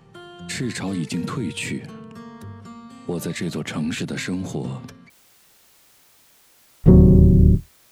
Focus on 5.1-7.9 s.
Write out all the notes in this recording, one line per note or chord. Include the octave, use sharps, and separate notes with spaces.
D1 D#2 C3 F#3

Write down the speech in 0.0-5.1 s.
赤潮已经退去，我在这座城市的生活